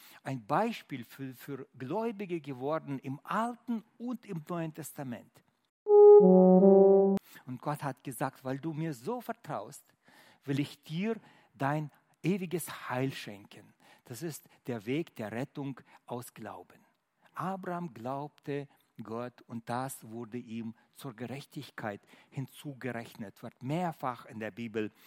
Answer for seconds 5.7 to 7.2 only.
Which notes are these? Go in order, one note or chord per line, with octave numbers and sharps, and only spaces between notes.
G#4
F#3
G3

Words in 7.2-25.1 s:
Und Gott hat gesagt, weil du mir so vertraust, will ich dir dein ewiges Heil schenken. Das ist der Weg der Rettung aus Glauben. Abraham glaubte Gott und das wurde ihm zur Gerechtigkeit hinzugerechnet, wird mehrfach in der Bibel